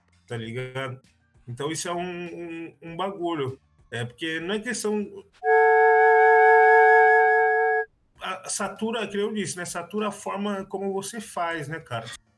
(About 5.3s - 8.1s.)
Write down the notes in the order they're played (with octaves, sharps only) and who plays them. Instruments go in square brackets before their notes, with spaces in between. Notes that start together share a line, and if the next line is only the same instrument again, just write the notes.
[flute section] A4 F#5 G#6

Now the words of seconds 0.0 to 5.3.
tá ligado? Então, isso é um, um, um bagulho. É, porque não é questão.